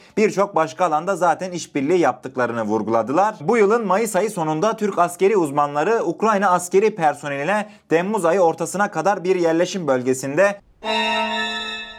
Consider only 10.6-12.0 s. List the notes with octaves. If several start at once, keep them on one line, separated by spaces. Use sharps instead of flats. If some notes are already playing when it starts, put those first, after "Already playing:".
A3 F5 A#5 E6 A#6
E6 A6 A#6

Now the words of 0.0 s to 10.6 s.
birçok başka alanda zaten işbirliği yaptıklarını vurguladılar. Bu yılın Mayıs ayı sonunda Türk askeri uzmanları Ukrayna askeri personeline Temmuz ayı ortasına kadar bir yerleşim bölgesinde